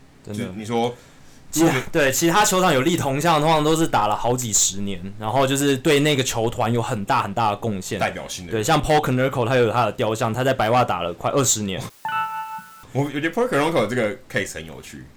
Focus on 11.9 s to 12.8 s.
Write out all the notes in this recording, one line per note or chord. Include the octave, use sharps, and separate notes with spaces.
A5 E6 F#6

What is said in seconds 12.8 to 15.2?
我我觉得 Paul Konerko 这个 case 很有趣。